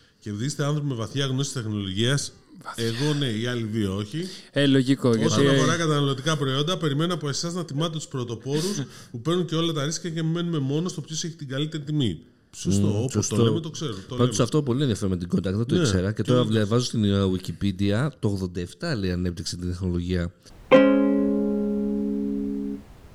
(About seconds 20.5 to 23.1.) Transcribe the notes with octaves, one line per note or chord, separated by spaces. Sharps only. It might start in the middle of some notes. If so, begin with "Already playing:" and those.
G#3 C#4 C5